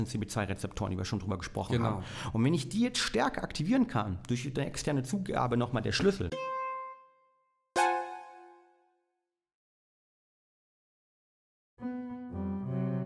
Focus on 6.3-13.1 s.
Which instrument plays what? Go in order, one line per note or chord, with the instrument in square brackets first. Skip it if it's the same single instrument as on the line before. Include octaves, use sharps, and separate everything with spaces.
[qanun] C5
[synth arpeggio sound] F4 C5 F#5 G#5 A5
[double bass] B3
F2 G3
C3 F#3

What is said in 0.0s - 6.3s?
und CB2-Rezeptoren, die wir schon drüber gesprochen genau. haben. Und wenn ich die jetzt stärker aktivieren kann, durch eine externe Zugabe nochmal der Schlüssel,